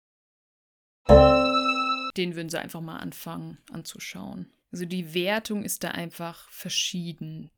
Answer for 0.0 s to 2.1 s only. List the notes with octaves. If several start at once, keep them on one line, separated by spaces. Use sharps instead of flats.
C#2 C4 A4 D5 E6